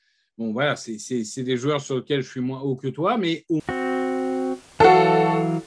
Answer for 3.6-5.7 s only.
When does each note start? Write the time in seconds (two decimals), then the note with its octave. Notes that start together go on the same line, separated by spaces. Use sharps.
3.69 C4 F#4
4.80 E3 F#3 F#4 A4 F5